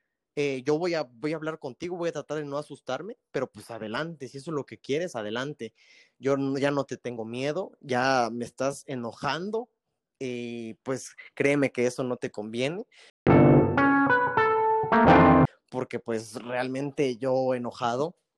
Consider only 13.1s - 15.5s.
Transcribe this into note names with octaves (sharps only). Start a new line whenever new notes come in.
G1 C2 A4
C#4
B4
A4
A3 A#3
F2 D#3 E3 C4 D4 F4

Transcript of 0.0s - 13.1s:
Eh, yo voy a, voy a hablar contigo, voy a tratar de no asustarme, pero pues adelante, si eso es lo que quieres, adelante. Yo ya no te tengo miedo, ya me estás enojando y pues créeme que eso no te conviene,